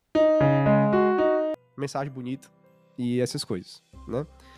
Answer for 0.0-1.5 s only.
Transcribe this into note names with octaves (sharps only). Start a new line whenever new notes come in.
D#4
C#3
G#3
F#4
D#4